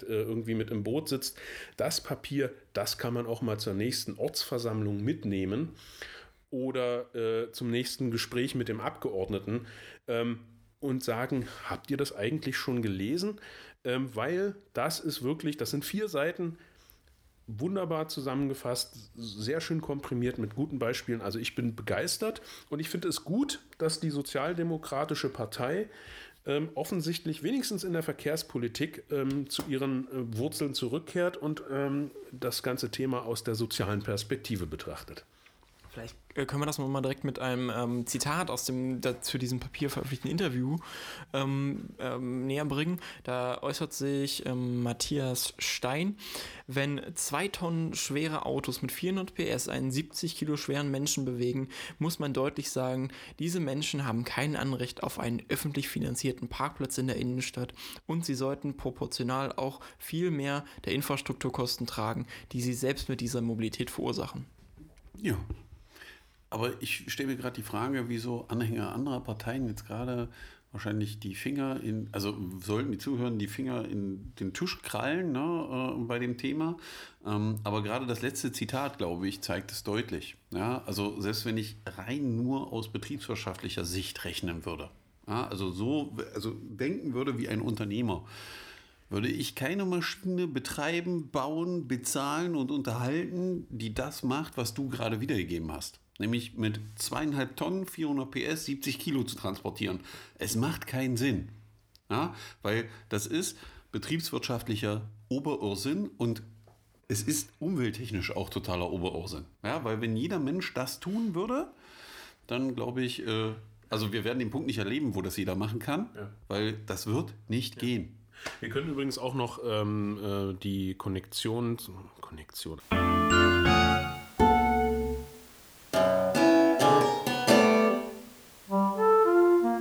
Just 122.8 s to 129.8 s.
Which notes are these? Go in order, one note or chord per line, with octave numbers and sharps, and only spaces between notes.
F2 A3 D4 D5
F2 F4 F6 F#6 F7
E2 C#3 A3 C#4 F#5 D#6
C#2 A#3 B3 A4 F#5
F#2 B2
B3 C#4 E4
G2 B2 D3 G#4
A#4
B3
G3 A3 B3 G4 D5
G3
A4
F4
A#3